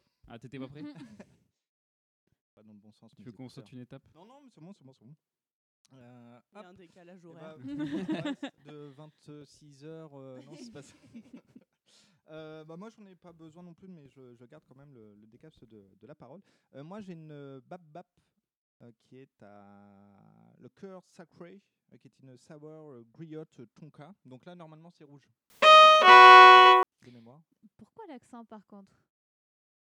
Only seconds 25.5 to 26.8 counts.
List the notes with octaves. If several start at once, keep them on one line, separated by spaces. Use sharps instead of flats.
D#5
F#4 B4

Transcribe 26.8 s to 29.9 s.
de mémoire. Pourquoi l'accent par contre?